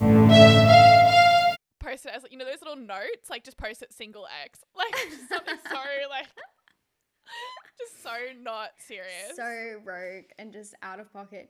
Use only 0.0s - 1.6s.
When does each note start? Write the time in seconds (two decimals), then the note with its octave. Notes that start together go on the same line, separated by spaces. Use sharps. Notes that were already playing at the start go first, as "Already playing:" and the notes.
Already playing: A1 G2 D3 A3
0.31 E5
0.70 F5
1.09 F5